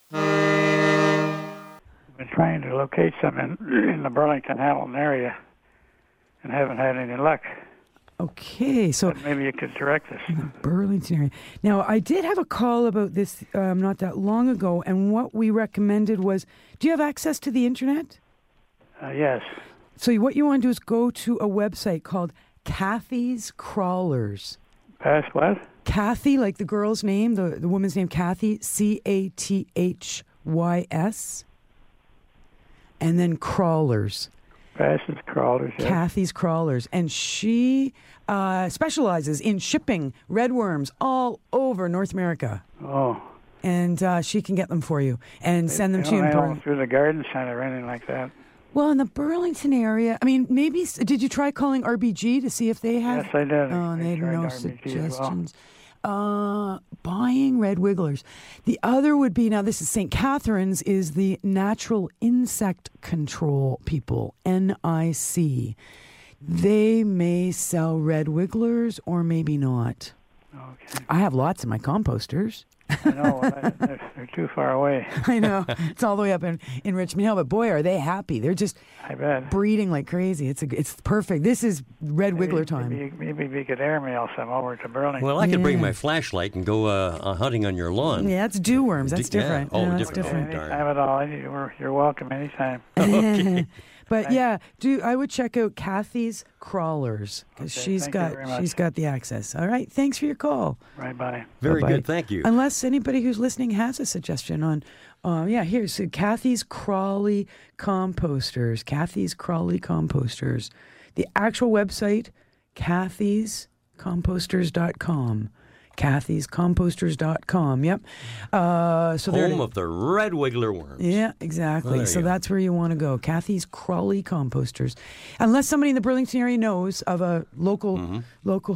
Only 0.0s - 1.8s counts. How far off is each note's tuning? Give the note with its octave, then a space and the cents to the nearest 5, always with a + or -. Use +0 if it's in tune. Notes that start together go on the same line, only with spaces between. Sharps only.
D#3 +0 G3 +40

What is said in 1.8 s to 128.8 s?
I've been trying to locate some in, in the Burlington Hamilton area and haven't had any luck. Okay. So maybe you could direct us. Burlington area. Now, I did have a call about this um, not that long ago, and what we recommended was do you have access to the internet? Uh, yes. So, what you want to do is go to a website called Cathy's Crawlers. Pass what? Cathy, like the girl's name, the, the woman's name, Cathy, C A T H Y S, and then Crawlers. Passes crawlers. Yes. Cathy's Crawlers, and she uh, specializes in shipping red worms all over North America. Oh. And uh, she can get them for you and send them to you. know, in I Burl- don't through the garden center or anything like that. well, in the Burlington area, I mean, maybe did you try calling RBG to see if they have? Yes, I did. Oh, and I they had no RBG as well. suggestions. Uh, buying red wigglers. The other would be now. This is St. Catharines. Is the Natural Insect Control people NIC? They may sell red wigglers or maybe not. Okay. I have lots in my composters. I know they're, they're too far away. I know it's all the way up in, in Richmond Hill, but boy, are they happy! They're just I bet. breeding like crazy. It's a, it's perfect. This is red wiggler time. Maybe, maybe we could airmail some over to Burlington. Well, I could bring my flashlight and go uh, uh, hunting on your lawn. Yeah, it's dew worms. That's D- yeah. different. Oh, Yeah, that's different. different. Oh, darn. Anytime at all. You're, you're welcome anytime. But yeah, do I would check out Cathy's crawlers because Okay, she's thank you got she's got the access. All right, thanks for your call. Right by. Very Bye-bye. good. Thank you. Unless anybody who's listening has a suggestion on, uh, yeah, here's so Cathy's Crawly composters. Cathy's Crawly composters. The actual website, cathyscomposters.com. cathyscomposters.com. Yep. Uh, so there. Home of the red wiggler worms. Yeah, exactly. Well, so go. that's where you want to go. Cathy's Crawly Composters. Unless somebody in the Burlington area knows of a local local